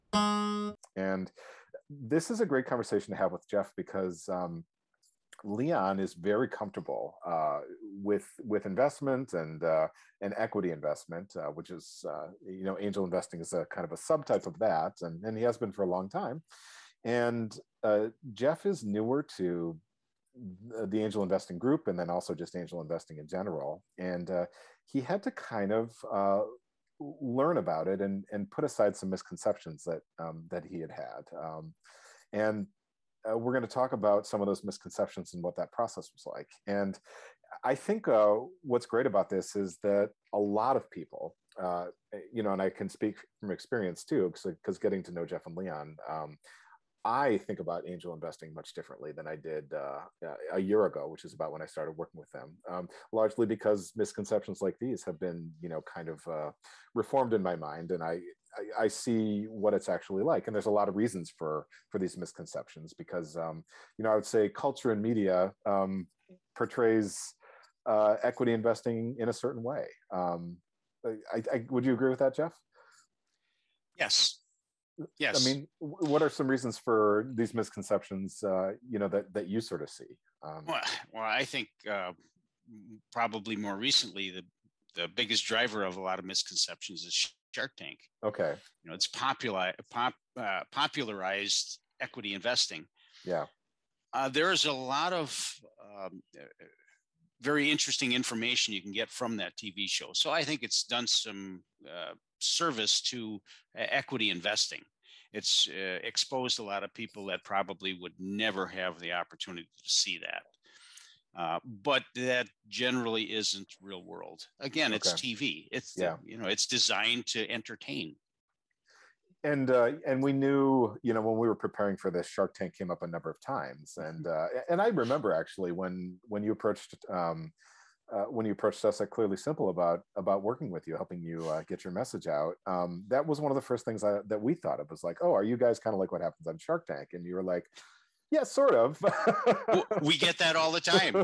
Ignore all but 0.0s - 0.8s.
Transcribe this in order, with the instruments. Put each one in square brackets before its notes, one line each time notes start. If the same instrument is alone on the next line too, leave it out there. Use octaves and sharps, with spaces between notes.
[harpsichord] G#3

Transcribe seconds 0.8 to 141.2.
And this is a great conversation to have with Jeff because um, Leon is very comfortable uh, with with investment and uh, equity investment, uh, which is uh, you know angel investing is a kind of a subtype of that, and, and he has been for a long time. And uh, Jeff is newer to the angel investing group, and then also just angel investing in general. And uh, he had to kind of learn about it and and put aside some misconceptions that um, that he had had. Um, and uh, we're going to talk about some of those misconceptions and what that process was like. And I think uh, what's great about this is that a lot of people, uh, you know, and I can speak from experience too, because getting to know Jeff and Leon, um, I think about angel investing much differently than I did uh, a year ago, which is about when I started working with them. Um, largely because misconceptions like these have been, you know, kind of uh, reformed in my mind, and I, I, I, see what it's actually like. And there's a lot of reasons for for these misconceptions because, um, you know, I would say culture and media um, portrays uh, equity investing in a certain way. Um, I, I, would you agree with that, Jeff? Yes, Yes. I mean, what are some reasons for these misconceptions? Uh, you know that that you sort of see. Um, well, well, I think uh, probably more recently the the biggest driver of a lot of misconceptions is Shark Tank. Okay. You know, it's popular pop uh, popularized equity investing. Yeah. Uh, there is a lot of um, very interesting information you can get from that TV show. So I think it's done some uh, service to uh, equity investing. It's uh, exposed a lot of people that probably would never have the opportunity to see that. Uh, but that generally isn't real world. Again, okay. it's TV. It's yeah. you know it's designed to entertain. And uh, and we knew you know when we were preparing for this, Shark Tank came up a number of times, and mm-hmm. uh, and I remember actually when when you approached um, uh, when you approached us at Clearly Simple about about working with you, helping you uh, get your message out, um, that was one of the first things I, that we thought of was like, oh, are you guys kind of like what happens on Shark Tank? And you were like, yeah, sort of. we get that all the time.